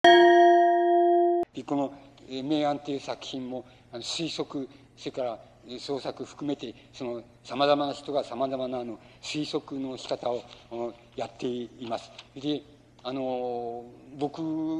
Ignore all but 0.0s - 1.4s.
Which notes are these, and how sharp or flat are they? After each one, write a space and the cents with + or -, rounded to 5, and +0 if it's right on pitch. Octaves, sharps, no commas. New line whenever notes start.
F4 +0 F5 -15